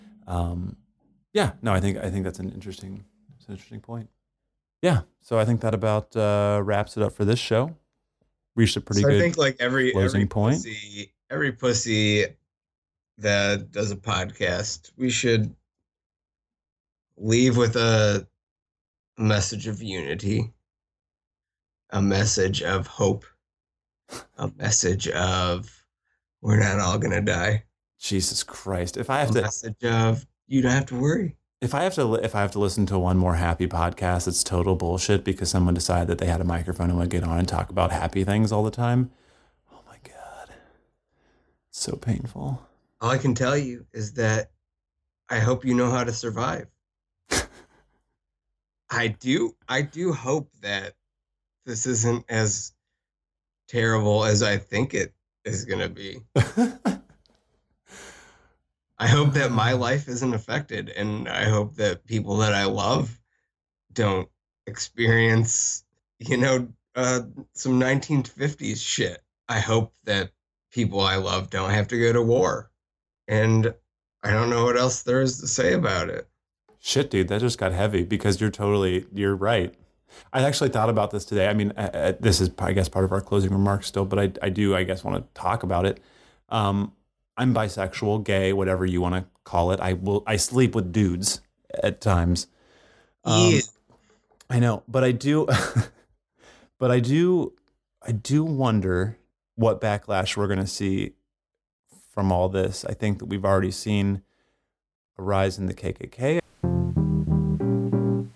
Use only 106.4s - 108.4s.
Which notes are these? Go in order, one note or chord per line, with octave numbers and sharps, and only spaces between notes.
F2 C3 F3
D#2 D#3 G3
D#2 D#3 G3
A#2 G3 C#4 G4
A#2 G3 C#4 G4